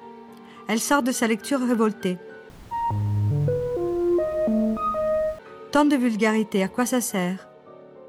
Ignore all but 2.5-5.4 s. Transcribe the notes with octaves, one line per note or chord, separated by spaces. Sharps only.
A#5
G#2
D3
B4
F4
D#5
A3
D#6
D#5